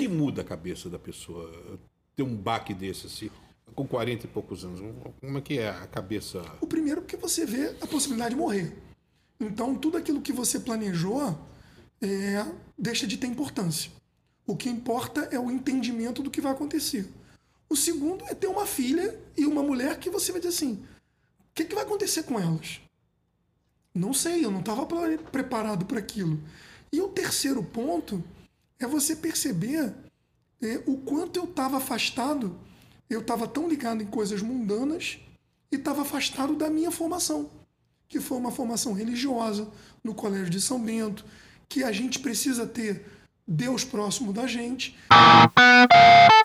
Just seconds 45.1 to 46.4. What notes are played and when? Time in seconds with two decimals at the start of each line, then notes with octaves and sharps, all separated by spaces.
45.11 A#2 E3
45.58 B3
45.91 G#2 F5
46.29 A4